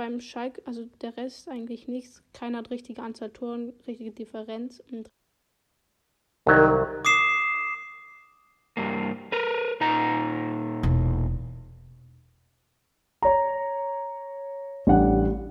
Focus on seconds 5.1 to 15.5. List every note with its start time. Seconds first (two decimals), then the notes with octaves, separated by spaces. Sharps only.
6.47 C2 D#3 F#3
7.05 D6 D#6 C7 E7
8.77 G2 A#3
9.32 A#4 B4
9.81 A#2 D#4 A#5
10.83 E1
13.22 C#5 A#5
14.87 A1 G3 D4 F#5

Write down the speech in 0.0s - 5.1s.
beim Schalke, also der Rest eigentlich nichts. Keiner hat richtige Anzahl Toren, richtige Differenz und